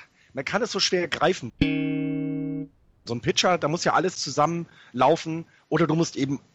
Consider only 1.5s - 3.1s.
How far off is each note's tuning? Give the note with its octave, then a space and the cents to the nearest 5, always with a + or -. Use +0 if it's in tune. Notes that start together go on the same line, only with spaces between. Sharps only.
D#3 +10 C#4 +0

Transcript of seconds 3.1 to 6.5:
So ein Pitcher, da muss ja alles zusammenlaufen oder du musst eben